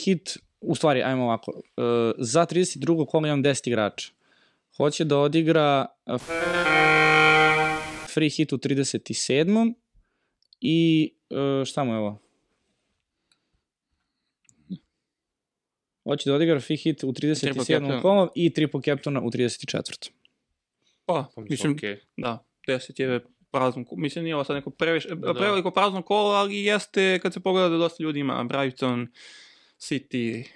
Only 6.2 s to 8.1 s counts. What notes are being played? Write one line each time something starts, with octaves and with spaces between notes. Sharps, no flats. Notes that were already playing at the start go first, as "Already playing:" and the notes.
E3
F3
F3
D#3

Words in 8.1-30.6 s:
free hit u 37. I uh, šta mu je ovo? Hoće da odigra free hit u Triple 37. captain. kolo i triple captaina u 34. Pa, Pa mislim, okej. da, 10 je prazno, mislim nije ovo sad neko previše, Da. preveliko prazno kolo, ali jeste, kad se pogleda da dosta ljudi ima Brighton, City,